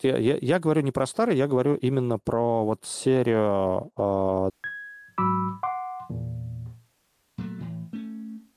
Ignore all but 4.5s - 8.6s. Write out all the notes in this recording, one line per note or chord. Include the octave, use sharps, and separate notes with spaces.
G#6
G#2 F#3 B5 D6 E6
F#5 C6 D6
E2 A#2
A#2 F#3 A3
A2 E3
A3 C#4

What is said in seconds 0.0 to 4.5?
я, я, я говорю не про старый, я говорю именно про вот серию uh,